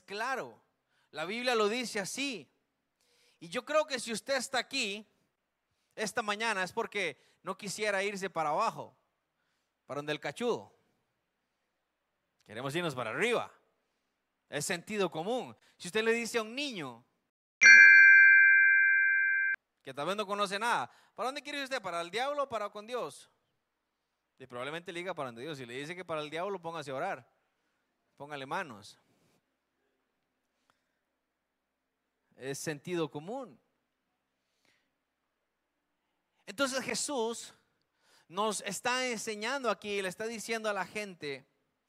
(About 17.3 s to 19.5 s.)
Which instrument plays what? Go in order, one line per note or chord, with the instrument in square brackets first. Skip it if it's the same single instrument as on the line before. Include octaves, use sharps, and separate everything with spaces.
[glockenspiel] G6 G#6 C7 D7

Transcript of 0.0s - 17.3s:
claro. La Biblia lo dice así. Y yo creo que si usted está aquí esta mañana es porque no quisiera irse para abajo, para donde el cachudo. Queremos irnos para arriba. Es sentido común. Si usted le dice a un niño